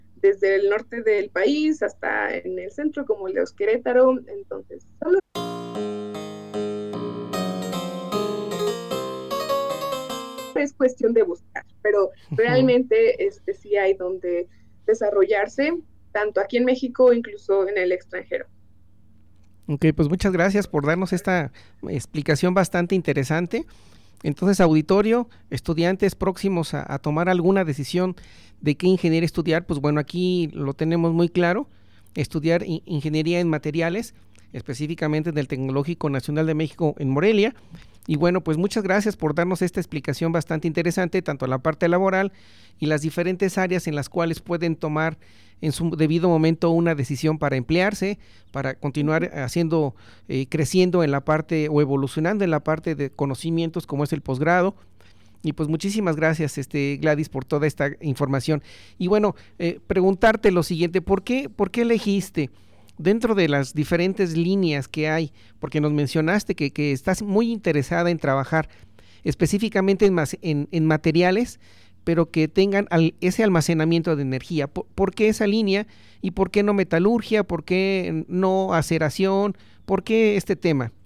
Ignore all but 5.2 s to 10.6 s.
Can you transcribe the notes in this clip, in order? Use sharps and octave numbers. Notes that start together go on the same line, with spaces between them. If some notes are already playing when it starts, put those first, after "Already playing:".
A#1 F4 F5
G#2
D#3
G#2
A#1
F#2 D#4 D#5
A#4
F3 C4 C5
C2 G#3 G#4
F3 A#4
G#4
A#3 A#4
C2 C4 C5
A#3 C#5
D#5
C#4 C#5
D#3 C5
C#5
C4 C5
A#3 C4 C5
C5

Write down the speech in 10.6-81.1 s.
es cuestión de buscar, pero realmente este sí hay donde desarrollarse, tanto aquí en México, incluso en el extranjero. Ok, pues muchas gracias por darnos esta explicación bastante interesante. Entonces, auditorio, estudiantes próximos a, tomar alguna decisión de qué ingeniería estudiar, pues bueno, aquí lo tenemos muy claro, estudiar ingeniería en materiales, específicamente del Tecnológico Nacional de México en Morelia. Y bueno, pues muchas gracias por darnos esta explicación bastante interesante, tanto la parte laboral y las diferentes áreas en las cuales pueden tomar en su debido momento una decisión para emplearse, para continuar haciendo, eh, creciendo en la parte o evolucionando en la parte de conocimientos como es el posgrado. Y pues muchísimas gracias, este Gladys, por toda esta información. Y bueno, eh, preguntarte lo siguiente, ¿por qué, por qué elegiste dentro de las diferentes líneas que hay, porque nos mencionaste que, estás muy interesada en trabajar específicamente en, en, en materiales pero que tengan ese almacenamiento de energía. ¿Por, qué esa línea? ¿Y por qué no metalurgia? ¿Por qué no aceración? ¿Por qué este tema?